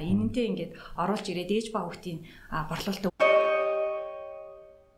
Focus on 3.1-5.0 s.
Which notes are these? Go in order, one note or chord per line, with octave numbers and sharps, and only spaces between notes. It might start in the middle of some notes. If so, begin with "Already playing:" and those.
G4 C#5 D#5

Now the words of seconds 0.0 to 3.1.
Энэнтэй ингээд оруулж ирээд ээж ба хүүхдийн борлуулалтаа